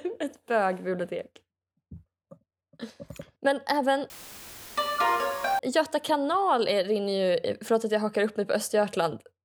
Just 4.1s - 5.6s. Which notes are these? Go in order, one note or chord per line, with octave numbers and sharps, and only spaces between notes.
D5
F4 A#4
C#5
G5